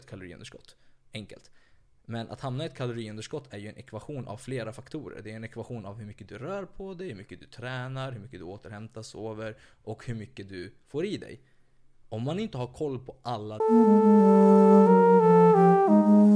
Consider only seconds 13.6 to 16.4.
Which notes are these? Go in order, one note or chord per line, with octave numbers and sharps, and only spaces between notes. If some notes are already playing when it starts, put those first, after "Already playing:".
Already playing: A4
A#3
G#3
G#3
G3
F#3 A#4
F3 A4
F3 G4
G#3 D#4
G#3